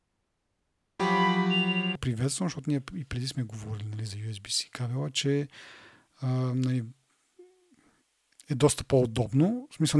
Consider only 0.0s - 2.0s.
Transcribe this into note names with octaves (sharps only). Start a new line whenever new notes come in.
F3 F#3 G4 B5
F7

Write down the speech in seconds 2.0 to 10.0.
приветствам, защото ние и преди сме говорили нали, за USB-C кабела, че а, нали, е доста по-удобно. В смисъл